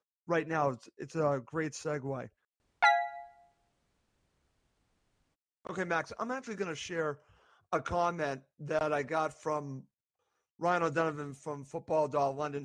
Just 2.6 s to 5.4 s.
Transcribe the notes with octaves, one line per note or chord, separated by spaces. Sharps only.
F5 G#5 B6